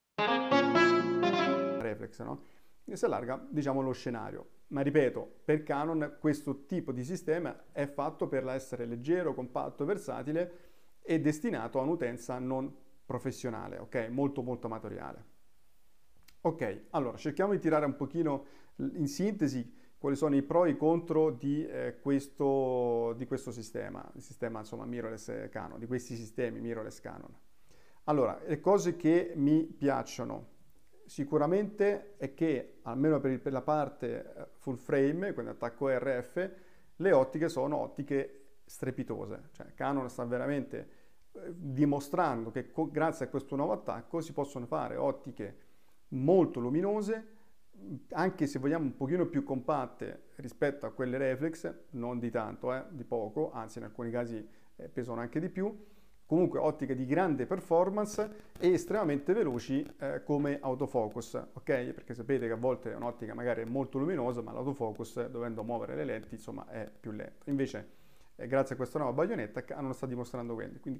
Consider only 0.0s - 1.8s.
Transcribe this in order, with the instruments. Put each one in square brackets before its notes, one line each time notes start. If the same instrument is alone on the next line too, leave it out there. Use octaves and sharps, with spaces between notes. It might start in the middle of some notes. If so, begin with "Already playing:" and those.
[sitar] G#3
[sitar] A#3 [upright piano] C4
[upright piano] A#2 [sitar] C#4
[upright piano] F3 [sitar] E4
[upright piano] F3
[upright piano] G3 [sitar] F4
[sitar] F4
E4
[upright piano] C#4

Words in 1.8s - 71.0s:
reflex, no? E si allarga diciamo lo scenario. Ma ripeto, per Canon questo tipo di sistema è fatto per essere leggero, compatto, versatile e destinato a un'utenza non professionale, ok? Molto molto amatoriale. Ok, allora cerchiamo di tirare un pochino in sintesi quali sono i pro e i contro di, eh, questo, di questo, sistema, il sistema insomma mirrorless Canon, di questi sistemi mirrorless Canon. Allora, le cose che mi piacciono sicuramente è che, almeno per, il, per la parte eh, full frame, quindi attacco RF, le ottiche sono ottiche strepitose, cioè Canon sta veramente eh, dimostrando che grazie a questo nuovo attacco si possono fare ottiche molto luminose, anche se vogliamo un pochino più compatte rispetto a quelle reflex, non di tanto, eh, di poco, anzi in alcuni casi eh, pesano anche di più, comunque ottiche di grande performance e estremamente veloci eh, come autofocus, ok? Perché sapete che a volte un'ottica magari è molto luminosa, ma l'autofocus dovendo muovere le lenti insomma è più lento. Invece eh, grazie a questa nuova baionetta hanno sta dimostrando quindi, quindi,